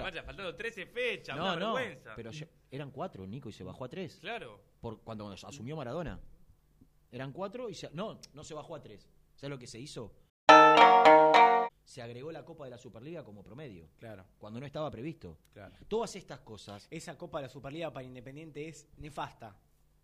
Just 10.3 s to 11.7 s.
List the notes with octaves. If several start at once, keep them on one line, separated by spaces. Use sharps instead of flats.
D#3 A4
F#3 A#3 A#4
D#3
F#3 A#3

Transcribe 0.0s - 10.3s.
Sobre marcha, faltando 13 fechas, no, una no, vergüenza. pero ya- eran cuatro, Nico, y se bajó a tres. Claro. Por cuando asumió Maradona. Eran cuatro y se, no, no se bajó a tres. ¿Sabes lo que se hizo?